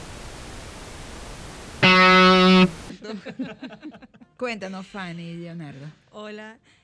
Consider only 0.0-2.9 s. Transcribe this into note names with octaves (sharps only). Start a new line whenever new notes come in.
F#3